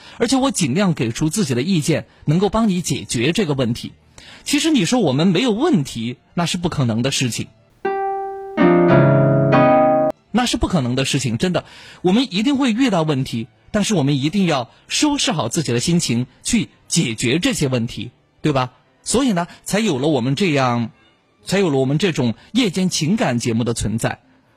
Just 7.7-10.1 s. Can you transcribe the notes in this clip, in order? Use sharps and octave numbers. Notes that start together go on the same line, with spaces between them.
G4
F3 C4 D4 D#4
G#2 C#3 E3
B3 C#4 B4 D#5 G5 C#6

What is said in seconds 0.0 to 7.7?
而且我尽量给出自己的意见，能够帮你解决这个问题。其实你说我们没有问题，那是不可能的事情，